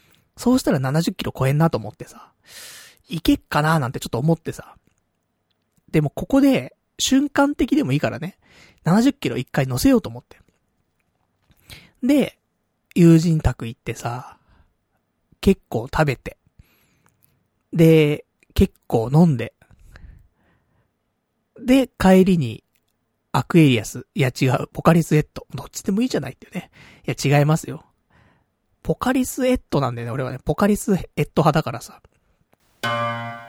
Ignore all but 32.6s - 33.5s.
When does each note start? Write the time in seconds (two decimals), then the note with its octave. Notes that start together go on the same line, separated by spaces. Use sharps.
32.83 A#2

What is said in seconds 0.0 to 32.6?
そうしたら70キロ超えんなと思ってさ、いけっかななんてちょっと思ってさ。でもここで、瞬間的でもいいからね、70キロ一回乗せようと思って。で、友人宅行ってさ、結構食べて。で、結構飲んで。で、帰りに、アクエリアス。いや違う。ポカリスエット。どっちでもいいじゃないってね。いや違いますよ。ポカリスエットなんだよね。俺はね、ポカリスエット派だからさ。